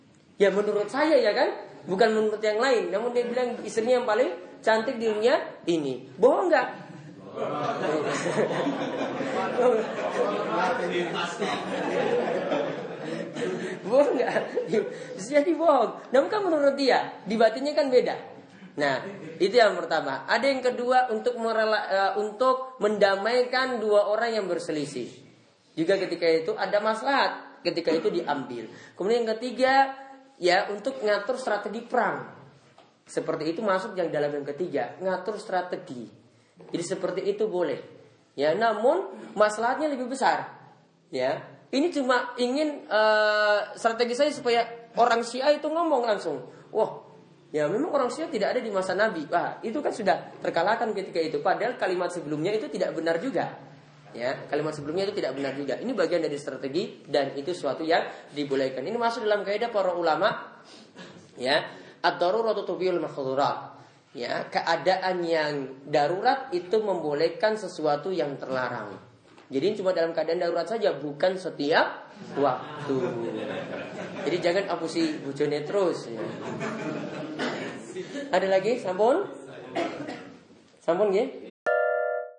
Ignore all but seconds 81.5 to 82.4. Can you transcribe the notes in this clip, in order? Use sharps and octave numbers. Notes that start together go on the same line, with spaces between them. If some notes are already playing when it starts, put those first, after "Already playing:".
B4 D5 D#5 F5 F6 A6